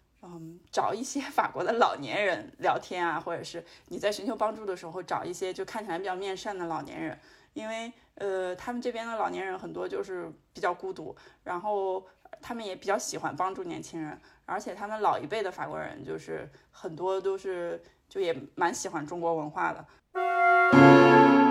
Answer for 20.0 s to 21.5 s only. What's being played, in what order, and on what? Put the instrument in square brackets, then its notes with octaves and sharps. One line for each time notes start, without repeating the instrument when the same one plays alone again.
[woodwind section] F#4 F5
[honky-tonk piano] C#3 [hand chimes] B3 F4 A5 [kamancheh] A4 C#5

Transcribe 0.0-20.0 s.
嗯，找一些法国的老年人聊天啊，或者是你在寻求帮助的时候，找一些就看起来比较面善的老年人，因为呃，他们这边的老年人很多就是比较孤独，然后他们也比较喜欢帮助年轻人，而且他们老一辈的法国人就是很多都是就也蛮喜欢中国文化的，